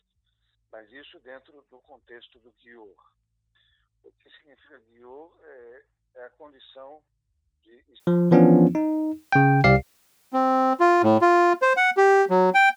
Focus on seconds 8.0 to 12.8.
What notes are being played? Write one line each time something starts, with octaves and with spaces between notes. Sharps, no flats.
F3
E3 F3 B3 C#4 D4 F4
D#4
C#3 G5
C2 G4 D5 F5 C7
C4
F4
A2
F4
C5
F#5
G4
F#3
G5